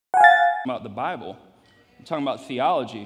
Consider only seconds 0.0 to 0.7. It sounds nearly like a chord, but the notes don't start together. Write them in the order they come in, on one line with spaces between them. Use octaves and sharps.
F#5 G#5 F5 A6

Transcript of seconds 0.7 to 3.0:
about the Bible. I'm talking about theology.